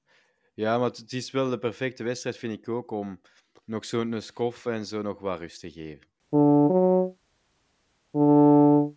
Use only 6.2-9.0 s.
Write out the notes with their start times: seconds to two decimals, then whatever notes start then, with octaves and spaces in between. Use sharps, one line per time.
6.33 D3
6.70 F#3
8.16 D3